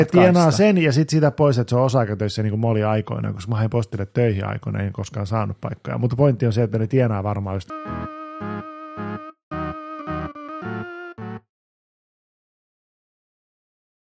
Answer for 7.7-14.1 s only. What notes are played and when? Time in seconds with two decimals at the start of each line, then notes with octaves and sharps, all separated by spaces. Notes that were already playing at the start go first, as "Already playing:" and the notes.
Already playing: D#4
7.85 E2 B2 G#3
8.41 G#2 F3 G#3
8.97 G#2 F3 G#3
9.51 D#2 D#3 F#3 D#4
9.99 D4
10.07 D#2 D#3 F#3 D#4
10.21 D4
10.35 D4
10.49 D#4
10.62 A2 F#3 F4
11.18 A2 F#3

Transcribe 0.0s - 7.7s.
tienaa 1800. sen ja sitten siitä pois, että se on osa-aikatöissä niin kuin mä olin aikoinaan, koska mä hain postille töihin aikoina, en koskaan saanut paikkoja. Mutta pointti on se, että ne tienaa varmaan just